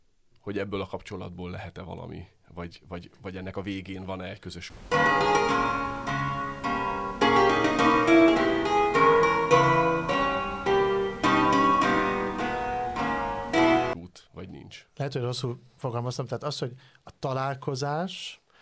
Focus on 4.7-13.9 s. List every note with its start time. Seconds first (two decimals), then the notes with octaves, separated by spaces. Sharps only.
4.91 G2 D#3 A#3 C#4 B4
5.06 G#4
5.21 G#4
5.35 A#4
5.48 A#2 G#3 C#4
6.07 C#3 G#3 C#4
6.64 B2 G3 A#3 C#4
7.21 A#2 A#3 C#4 G#4
7.36 G4
7.49 D#4
7.64 D#4
7.79 B2 A#3 C#4 D#4
8.07 E4
8.28 G#4
8.36 A#2 G#3 B3 G4
8.65 G#4
8.94 E2 D#3 G#3 C#4 A#4
9.23 A#4
9.51 E2 C#3 B4
10.09 G#2 G3 C#4 C#5
10.66 B2 G3 A#3 G4
11.23 B2 G3 C#4 D#4
11.52 C#4
11.81 A#2 G3 B3 D#4
12.38 A#2 G#3 B3
12.96 G#2 D#3 A#3 C#4
13.53 B2 G#3 B3 E4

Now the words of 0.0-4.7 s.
hogy ebből a kapcsolatból lehet-e valami, vagy, vagy, vagy ennek a végén van-e egy közös